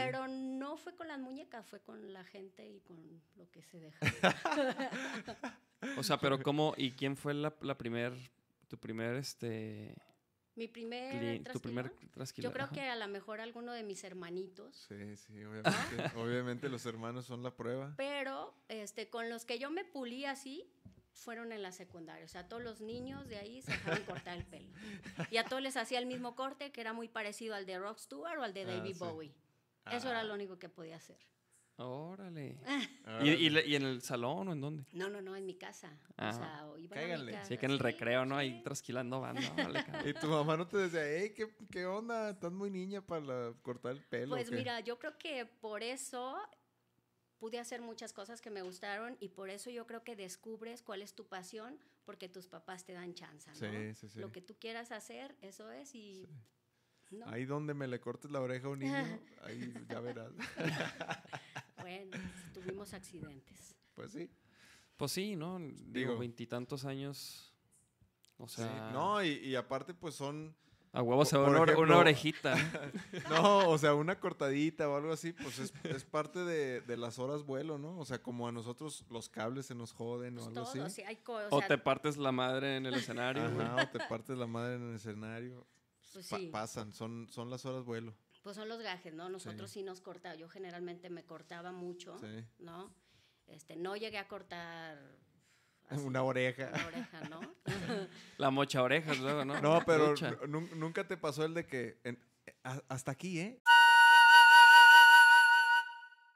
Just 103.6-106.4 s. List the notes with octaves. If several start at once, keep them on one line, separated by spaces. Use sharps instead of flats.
A#5 F#6